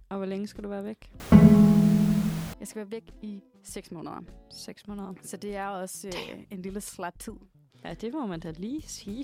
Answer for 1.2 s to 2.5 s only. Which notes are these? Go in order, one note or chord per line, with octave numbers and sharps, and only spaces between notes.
E3 G#3 A3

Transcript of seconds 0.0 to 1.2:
Og hvor længe skal du være væk?